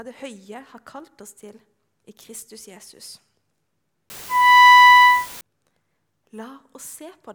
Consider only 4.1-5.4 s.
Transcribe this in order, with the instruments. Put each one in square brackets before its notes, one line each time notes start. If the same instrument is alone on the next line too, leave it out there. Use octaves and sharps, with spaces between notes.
[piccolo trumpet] B5